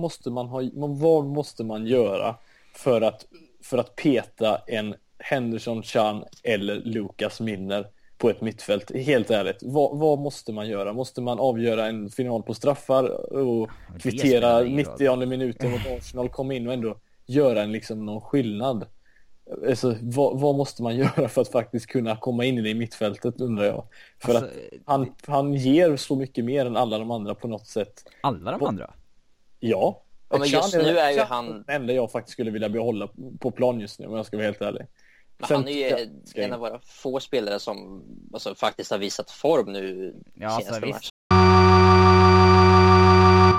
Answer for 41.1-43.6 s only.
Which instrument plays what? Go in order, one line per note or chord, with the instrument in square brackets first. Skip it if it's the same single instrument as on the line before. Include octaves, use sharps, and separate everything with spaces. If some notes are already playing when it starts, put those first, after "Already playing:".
[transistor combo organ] F#2 D6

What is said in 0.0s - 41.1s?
måste man ha, vad måste man göra för att, för att peta en Henderson Chan eller Lucas Minner på ett mittfält. Helt ärligt, vad, vad, måste man göra? Måste man avgöra en final på straffar och kvittera 90 minuten mot Arsenal, komma in och ändå göra en, liksom, någon skillnad? Alltså, vad, vad, måste man göra för att faktiskt kunna komma in i det mittfältet undrar jag. För alltså, att han, han ger så mycket mer än alla de andra på något sätt. Alla de andra? Ja. ja men just nu är ju han... Det enda jag faktiskt skulle vilja behålla på plan just nu om jag ska vara helt ärlig. Men han är ju en av våra få spelare som alltså, faktiskt har visat form nu Ja alltså visst,